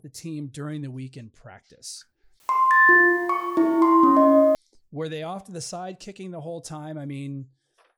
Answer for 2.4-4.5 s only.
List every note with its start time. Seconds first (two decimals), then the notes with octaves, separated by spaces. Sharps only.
2.49 C6
2.71 A6
2.89 F4
3.29 C#6
3.57 E4
3.82 C6
4.03 C#4
4.17 D#5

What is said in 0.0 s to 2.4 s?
the team during the week in practice?